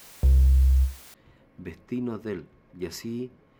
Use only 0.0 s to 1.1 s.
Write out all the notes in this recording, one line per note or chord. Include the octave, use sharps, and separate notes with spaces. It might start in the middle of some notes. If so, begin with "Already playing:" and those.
C2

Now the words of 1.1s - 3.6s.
vestirnos de Él. Y así